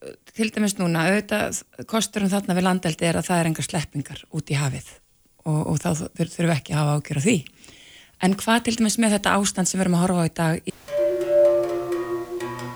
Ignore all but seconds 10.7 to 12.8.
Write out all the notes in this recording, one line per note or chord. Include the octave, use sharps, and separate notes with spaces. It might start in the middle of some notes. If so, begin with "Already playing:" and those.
D3
D#3 F4
F#4
D3 F4
C3
C#3
C3
B2
B2
B2